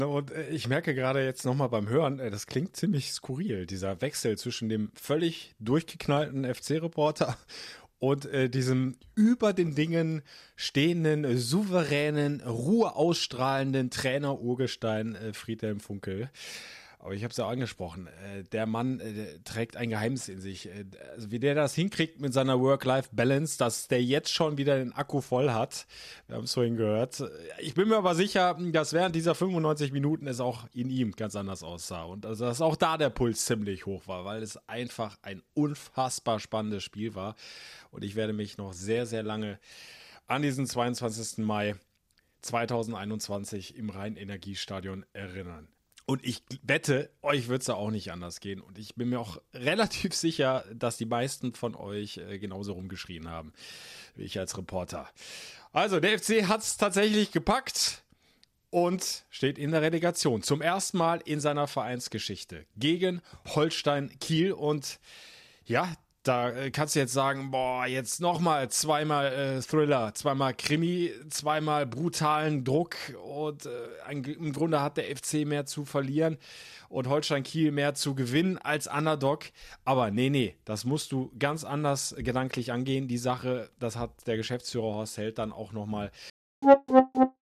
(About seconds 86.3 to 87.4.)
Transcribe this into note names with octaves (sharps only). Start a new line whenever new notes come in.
C#4
C4
C4